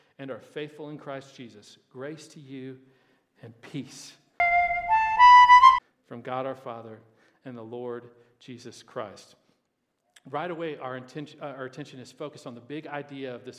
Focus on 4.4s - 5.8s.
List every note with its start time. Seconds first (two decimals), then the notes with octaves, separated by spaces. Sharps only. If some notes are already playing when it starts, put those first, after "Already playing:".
Already playing: F5
4.89 A5
5.18 B5
5.48 B5
5.61 C6